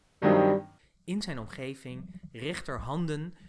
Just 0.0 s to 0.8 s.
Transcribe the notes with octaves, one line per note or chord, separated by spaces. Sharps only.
G2 D#3 F#3 G3 C4 D#4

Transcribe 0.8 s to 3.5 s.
in zijn omgeving, rechterhanden,